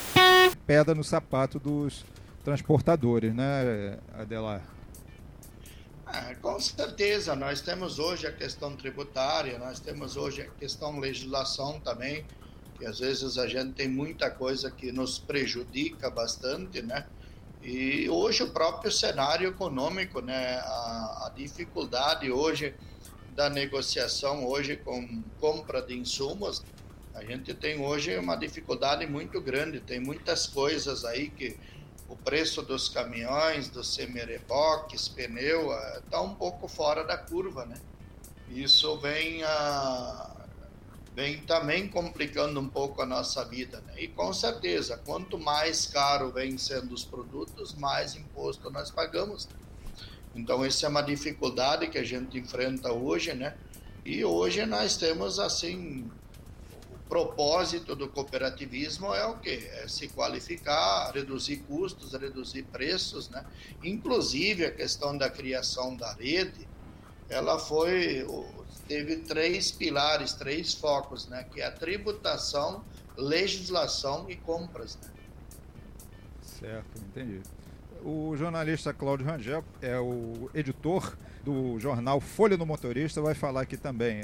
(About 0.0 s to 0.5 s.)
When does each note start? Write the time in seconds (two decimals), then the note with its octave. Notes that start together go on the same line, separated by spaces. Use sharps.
0.17 F#4